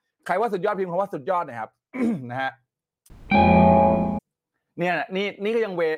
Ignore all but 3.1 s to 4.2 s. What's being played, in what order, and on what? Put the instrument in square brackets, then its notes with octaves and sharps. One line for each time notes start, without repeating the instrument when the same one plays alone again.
[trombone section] A1 A2 [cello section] F2 [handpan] G#3 A#3 [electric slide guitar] G5 G#5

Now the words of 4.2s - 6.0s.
เนี่ยนี่นี่ก็ยังเว